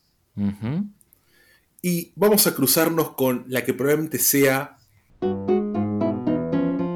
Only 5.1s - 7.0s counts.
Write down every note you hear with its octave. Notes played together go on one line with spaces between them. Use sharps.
G2 F#4
G#3 F#4
G#2 F4
B2 E4
E2 D#4
F3 C#4
F3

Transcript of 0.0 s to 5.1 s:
Ujú. Y vamos a cruzarnos con la que probablemente sea